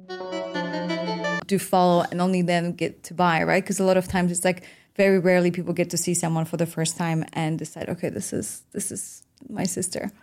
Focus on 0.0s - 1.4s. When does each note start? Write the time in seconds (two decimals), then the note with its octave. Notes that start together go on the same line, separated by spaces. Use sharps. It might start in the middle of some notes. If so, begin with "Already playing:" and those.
Already playing: F#3
0.09 F#4
0.20 F#3
0.32 E4
0.55 F3 D4
0.73 D#4
0.89 E4
1.07 A4
1.24 D5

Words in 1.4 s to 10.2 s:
do follow, and only then get to buy, right? Because a lot of times it's like very rarely people get to see someone for the first time and decide, okay, this is this is my sister.